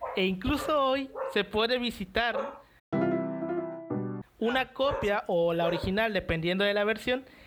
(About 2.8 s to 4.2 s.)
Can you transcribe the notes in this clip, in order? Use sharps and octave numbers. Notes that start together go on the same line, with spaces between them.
C3 E3 G3 E4
F4
E4
E4
F4
E4
B2 G3 D4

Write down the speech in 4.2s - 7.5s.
una copia o la original, dependiendo de la versión,